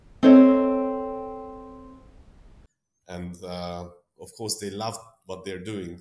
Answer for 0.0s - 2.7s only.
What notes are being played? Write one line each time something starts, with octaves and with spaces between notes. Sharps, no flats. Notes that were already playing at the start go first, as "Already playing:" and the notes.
C4 A4 C5 C#5 D#5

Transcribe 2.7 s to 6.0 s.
and uh, of course they love what they're doing.